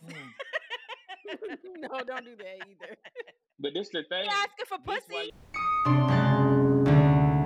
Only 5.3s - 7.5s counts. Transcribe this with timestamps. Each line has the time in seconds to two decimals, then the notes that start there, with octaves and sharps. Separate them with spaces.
5.54 D#6 C#7
5.85 C3 D4 C6
6.08 F#1 G#3 C6 F#6 A6
6.86 D2 D3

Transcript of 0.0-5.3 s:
Hmm. no, don't do that either. but this the thing. He asking for pussy.